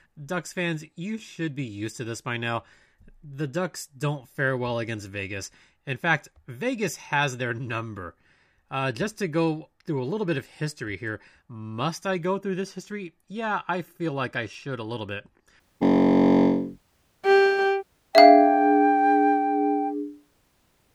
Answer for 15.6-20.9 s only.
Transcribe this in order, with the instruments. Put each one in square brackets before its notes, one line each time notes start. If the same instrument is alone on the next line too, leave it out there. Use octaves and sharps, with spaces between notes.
[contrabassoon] F#1
[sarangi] G4
[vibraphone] D4 G#4 [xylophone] E5 F5 [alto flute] G5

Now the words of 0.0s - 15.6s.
Ducks fans, you should be used to this by now. The Ducks don't fare well against Vegas. In fact, Vegas has their number. Uh, just to go through a little bit of history here, must I go through this history? Yeah, I feel like I should a little bit.